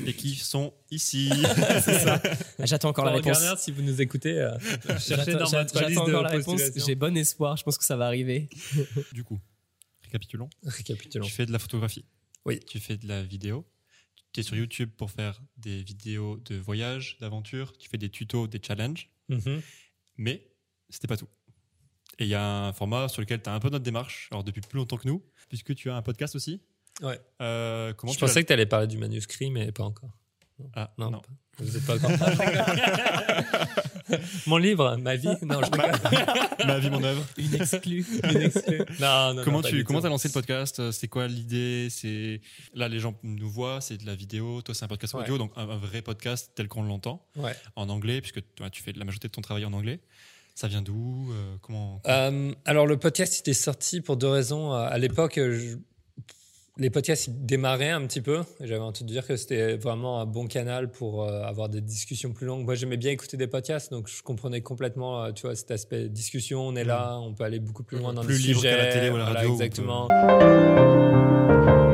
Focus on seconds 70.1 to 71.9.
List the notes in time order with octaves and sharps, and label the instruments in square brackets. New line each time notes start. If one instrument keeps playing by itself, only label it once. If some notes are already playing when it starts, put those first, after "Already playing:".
Already playing: [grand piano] G3 [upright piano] F5
[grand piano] G3
[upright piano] C5
[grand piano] E3 [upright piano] D5
[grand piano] D4
[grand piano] C3 [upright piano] C5
[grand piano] D4
C3
D4
[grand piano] D2 [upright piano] A#4
[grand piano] D2 [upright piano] C5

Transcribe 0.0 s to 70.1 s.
et qui sont ici. Ah, J'attends encore la Paul réponse. Si vous nous écoutez, euh, cherchez dans votre liste de la réponse. J'ai bon espoir. Je pense que ça va arriver. du coup, récapitulons. Récapitulons. Tu fais de la photographie. Oui. Tu fais de la vidéo. Tu es sur YouTube pour faire des vidéos de voyage, d'aventure. Tu fais des tutos, des challenges. Mhm. Mais c'était pas tout. Et il y a un format sur lequel tu as un peu notre démarche, alors depuis plus longtemps que nous, puisque tu as un podcast aussi. Ouais. Euh, comment Je tu l'as- pensais que tu allais parler du manuscrit, mais pas encore. Ah, Non, non. vous n'êtes pas encore. Mon livre, ma vie. Non, je rigole. Ma vie, mon œuvre. Une exclue. Une exclue. Non, non, comment non, tu comment as lancé le podcast? C'est quoi l'idée? C'est là les gens nous voient, c'est de la vidéo. Toi, c'est un podcast Ouais. audio, donc un, un vrai podcast tel qu'on l'entend Ouais. en anglais, puisque toi, tu fais la majorité de ton travail en anglais. Ça vient d'où Euh, Comment Euh, alors, le podcast, il était sorti pour deux raisons. Euh, À l'époque, je- les podcasts ils démarraient un petit peu. J'avais envie de dire que c'était vraiment un bon canal pour euh, avoir des discussions plus longues. Moi, j'aimais bien écouter des podcasts, donc je comprenais complètement, euh, tu vois, cet aspect discussion. On est là, on peut aller beaucoup plus loin dans Plus le libre sujet. qu'à la télé ou à la Voilà, radio, Exactement.